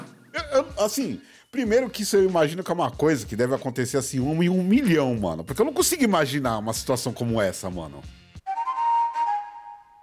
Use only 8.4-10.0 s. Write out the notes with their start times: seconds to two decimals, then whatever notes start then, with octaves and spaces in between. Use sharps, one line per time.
8.47 G5
8.56 A#5
8.66 C6
8.75 A#5
9.14 A#5
9.26 G#5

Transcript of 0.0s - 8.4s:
eu, eu, assim, primeiro que isso eu imagino que é uma coisa que deve acontecer assim, um em um milhão, mano. Porque eu não consigo imaginar uma situação como essa, mano.